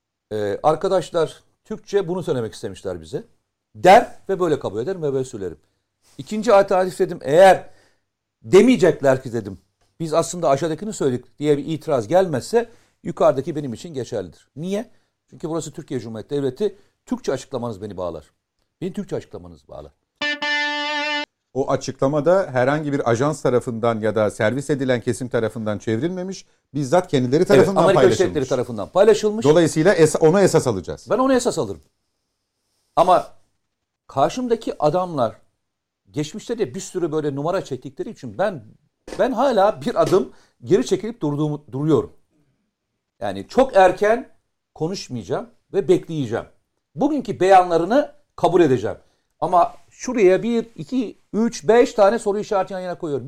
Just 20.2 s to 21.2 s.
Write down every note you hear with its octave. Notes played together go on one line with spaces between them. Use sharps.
D4
D4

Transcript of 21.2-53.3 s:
O açıklamada herhangi bir ajans tarafından ya da servis edilen kesim tarafından çevrilmemiş. Bizzat kendileri Evet, tarafından Amerika Birleşik paylaşılmış. Devletleri tarafından paylaşılmış. Dolayısıyla es- onu esas alacağız. Ben onu esas alırım. Ama karşımdaki adamlar geçmişte de bir sürü böyle numara çektikleri için ben ben hala bir adım geri çekilip durduğumu duruyorum. Yani çok erken konuşmayacağım ve bekleyeceğim. Bugünkü beyanlarını kabul edeceğim. Ama şuraya bir, iki, üç, beş tane soru işareti yan yana koyuyorum.